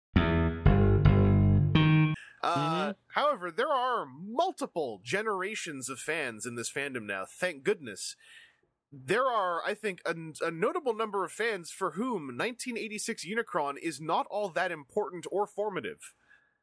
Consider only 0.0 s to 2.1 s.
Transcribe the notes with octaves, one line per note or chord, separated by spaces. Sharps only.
E2
G1
G1
D#3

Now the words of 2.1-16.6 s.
Uh, However, there are multiple generations of fans in this fandom now. Thank goodness. There are, I think, a, a notable number of fans for whom 1986 Unicron is not all that important or formative.